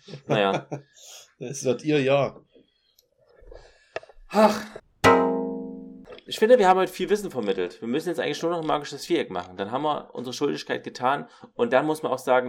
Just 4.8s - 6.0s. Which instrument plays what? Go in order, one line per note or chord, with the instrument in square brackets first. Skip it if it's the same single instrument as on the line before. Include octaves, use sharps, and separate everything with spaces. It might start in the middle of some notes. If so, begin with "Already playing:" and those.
[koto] F#3 G#3 C4 E4 A#4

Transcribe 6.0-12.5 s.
ich finde, wir haben heute viel Wissen vermittelt. Wir müssen jetzt eigentlich nur noch ein magisches Viereck machen. Dann haben wir unsere Schuldigkeit getan. Und dann muss man auch sagen,